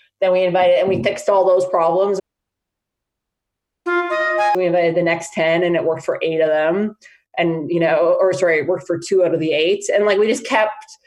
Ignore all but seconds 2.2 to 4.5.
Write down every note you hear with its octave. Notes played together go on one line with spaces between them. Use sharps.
F4
D#5
G#5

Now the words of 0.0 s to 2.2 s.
then we invited and we fixed all those problems.